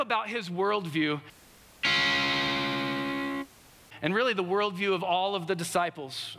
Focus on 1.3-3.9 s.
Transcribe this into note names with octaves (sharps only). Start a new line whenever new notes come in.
C#4 F4